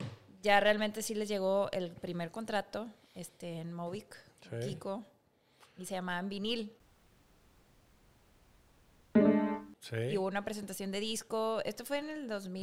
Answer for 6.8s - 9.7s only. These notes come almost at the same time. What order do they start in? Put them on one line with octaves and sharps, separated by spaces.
G#3 D4 A3